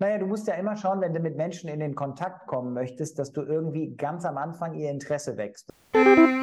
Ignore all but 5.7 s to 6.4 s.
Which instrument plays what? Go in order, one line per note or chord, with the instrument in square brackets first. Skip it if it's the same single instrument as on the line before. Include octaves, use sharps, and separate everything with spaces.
[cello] C4 [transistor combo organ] A4
[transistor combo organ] G4
E4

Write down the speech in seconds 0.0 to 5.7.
Naja, du musst ja immer schauen, wenn du mit Menschen in den Kontakt kommen möchtest, dass du irgendwie ganz am Anfang ihr Interesse wächst.